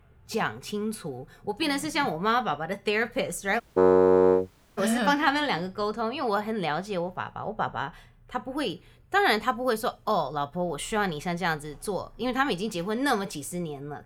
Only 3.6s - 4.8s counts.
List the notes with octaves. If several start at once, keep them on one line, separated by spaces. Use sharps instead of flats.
F#2